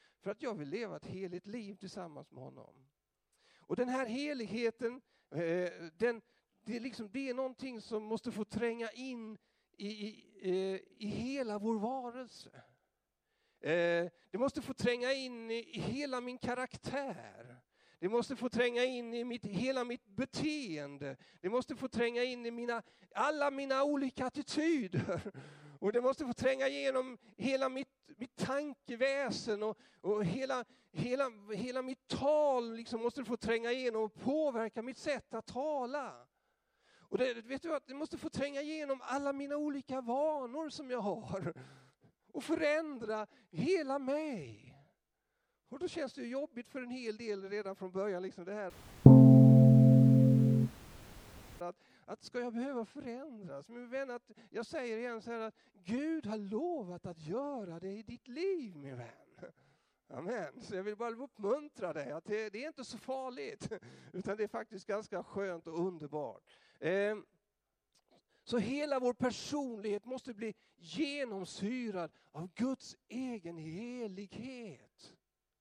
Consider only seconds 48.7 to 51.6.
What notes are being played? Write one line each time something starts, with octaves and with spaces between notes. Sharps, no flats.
C3 A3 C4